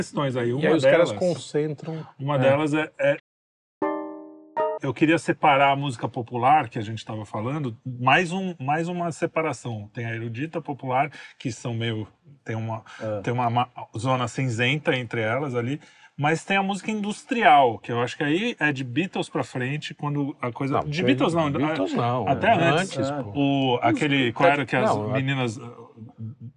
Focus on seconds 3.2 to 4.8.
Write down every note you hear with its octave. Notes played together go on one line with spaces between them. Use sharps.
D#4 G4 D5 A5 C6
A4 D#5 A#5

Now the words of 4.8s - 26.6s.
eu queria separar a música popular que a gente estava falando, mais, um, mais uma separação. Tem a erudita popular, que são meio. tem uma, É. tem uma ma- zona cinzenta entre elas ali. Mas tem a música industrial, que eu acho que aí é de Beatles pra frente, quando a coisa. de Beatles não, Beatles não. até é, antes. é. O, aquele. Qual era que as Não, meninas. uh,